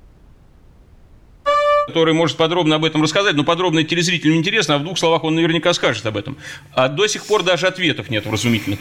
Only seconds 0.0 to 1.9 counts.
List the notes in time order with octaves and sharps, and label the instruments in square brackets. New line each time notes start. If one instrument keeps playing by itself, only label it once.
[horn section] D5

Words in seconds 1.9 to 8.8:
который может подробно об этом рассказать, но подробно телезрителям интересно, а в двух словах он наверняка скажет об этом. А до сих пор даже ответов нет вразумительных.